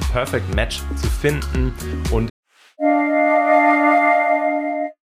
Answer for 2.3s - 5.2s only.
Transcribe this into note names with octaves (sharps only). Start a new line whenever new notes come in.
D4 D#5 F5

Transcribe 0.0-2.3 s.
Perfect Match zu finden. Und